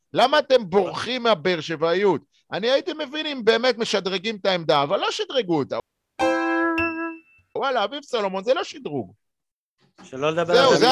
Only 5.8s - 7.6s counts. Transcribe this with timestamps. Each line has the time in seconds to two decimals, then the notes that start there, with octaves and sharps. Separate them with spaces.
6.20 E4 C5 G5
6.78 E7